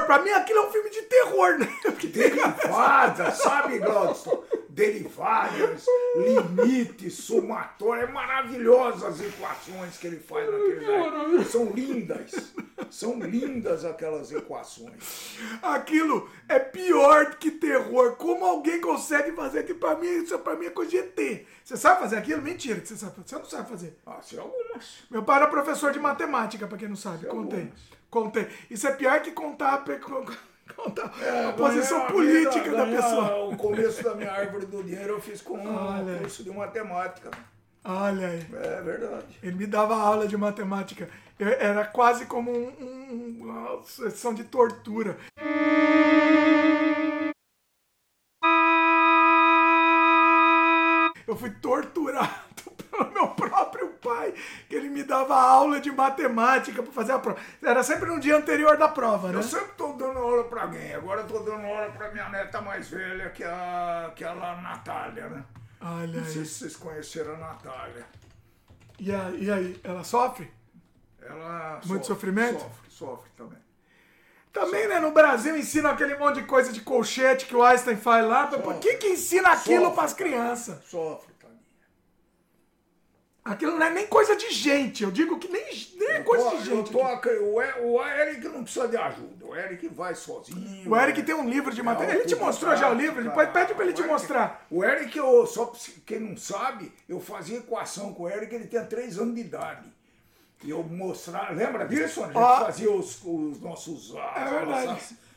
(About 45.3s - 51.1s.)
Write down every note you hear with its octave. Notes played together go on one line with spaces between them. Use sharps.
D4 D#4
E4 D#6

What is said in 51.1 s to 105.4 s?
Eu fui torturado pelo meu próprio pai, que ele me dava aula de matemática para fazer a prova. Era sempre no dia anterior da prova, né? Eu sempre estou dando aula para alguém. Agora estou dando aula para minha neta mais velha, que é a, que é a Natália, né? Olha Não sei se vocês conheceram a Natália. E aí, e aí ela sofre? Ela Muito sofre, sofrimento? Sofre, sofre também. Também, né? No Brasil ensina aquele monte de coisa de colchete que o Einstein faz lá. Sofre. Quem que ensina aquilo para as crianças? Sofre, tadinha. Aquilo não é nem coisa de gente. Eu digo que nem, nem é coisa tô, de gente. Tô, o, o Eric não precisa de ajuda. O Eric vai sozinho. O Eric é, tem um livro de matéria. Ele te mostrou já o livro? Depois pede para ele te mostrar. O Eric, eu, só quem não sabe, eu fazia equação com o Eric, ele tinha 3 anos de idade. E eu mostrar, lembra disso? A gente ah, fazia os, os nossos é nossas